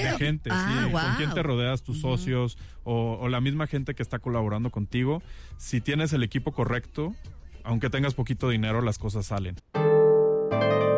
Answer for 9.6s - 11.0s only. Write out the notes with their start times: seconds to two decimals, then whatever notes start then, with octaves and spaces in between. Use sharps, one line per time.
9.74 D#3 G3 C4 A4
10.51 A2 A3 C4 D5
10.61 C5
10.70 D#5
10.80 D5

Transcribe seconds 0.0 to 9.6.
De gente, Ah, sí. ¿Con quién te rodeas? Tus socios o, o la misma gente que está colaborando contigo. Si tienes el equipo correcto, aunque tengas poquito dinero, las cosas salen.